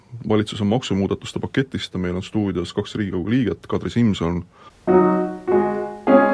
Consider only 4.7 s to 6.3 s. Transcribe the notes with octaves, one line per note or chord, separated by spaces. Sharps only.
F#3 D#4 F#4
G#3 F#4
G#3 C#4 G#4